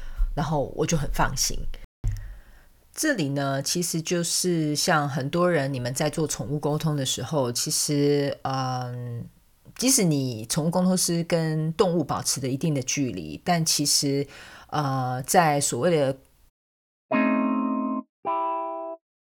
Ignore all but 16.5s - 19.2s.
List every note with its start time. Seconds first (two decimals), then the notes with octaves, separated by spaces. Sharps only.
17.11 A3 C4 C#4 D#4 G#4 D#5
18.25 E4 G4